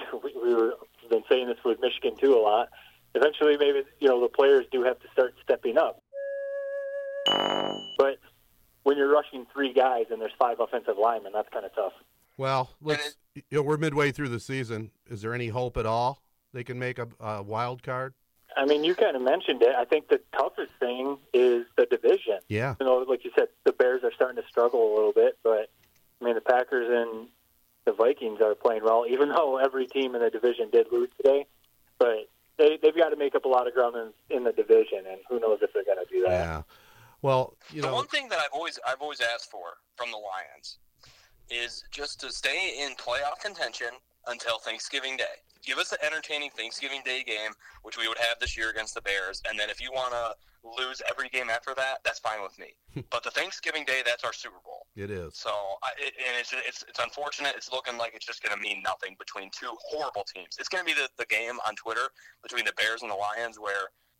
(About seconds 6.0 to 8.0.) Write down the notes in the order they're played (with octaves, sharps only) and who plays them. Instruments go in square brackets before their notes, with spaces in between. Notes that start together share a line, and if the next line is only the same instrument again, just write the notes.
[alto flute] C#5
[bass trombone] G1 [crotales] F#7